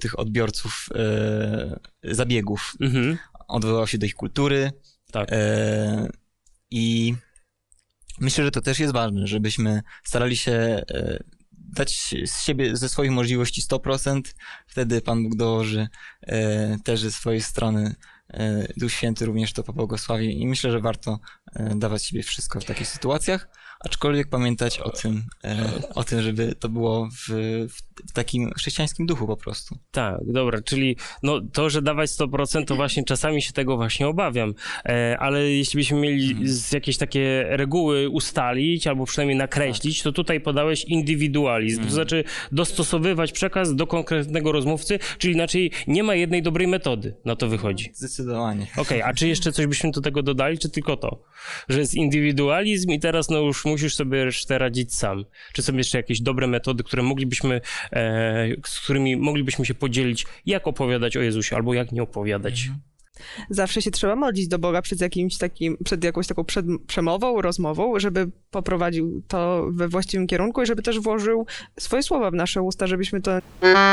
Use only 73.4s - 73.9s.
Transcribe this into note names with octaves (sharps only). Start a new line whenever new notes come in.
F#3
G3